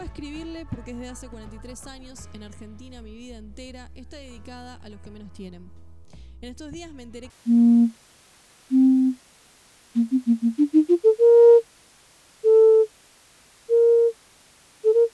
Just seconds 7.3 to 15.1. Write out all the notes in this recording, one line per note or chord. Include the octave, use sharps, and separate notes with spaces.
A#3
C4
A#3
C4
A#3
A#3
D4
D#4
F4
A4
A#4
A4
A#4
A4
A#4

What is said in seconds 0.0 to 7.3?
a escribirle porque desde hace 43 años en Argentina mi vida entera está dedicada a los que menos tienen. En estos días me enteré